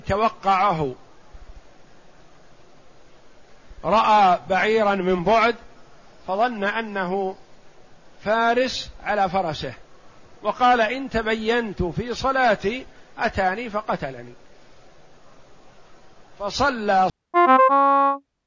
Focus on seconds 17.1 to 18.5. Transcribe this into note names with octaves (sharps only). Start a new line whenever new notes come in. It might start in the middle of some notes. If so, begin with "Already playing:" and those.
F4
C4
C5
C#4